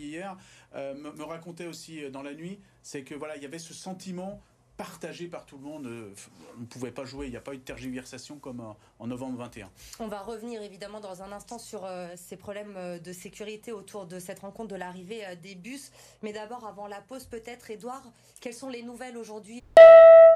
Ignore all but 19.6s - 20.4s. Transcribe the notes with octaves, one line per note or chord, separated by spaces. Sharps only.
E5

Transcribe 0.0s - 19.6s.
hier, me, me racontaient aussi dans la nuit, c'est que voilà, il y avait ce sentiment partagé par tout le monde. Euh, on ne pouvait pas jouer, il n'y a pas eu de tergiversation comme en novembre 21. On va revenir évidemment dans un instant sur euh, ces problèmes euh, de sécurité autour de cette rencontre de l'arrivée des bus. Mais d'abord, avant la pause, peut-être, Edouard, quelles sont les nouvelles aujourd'hui?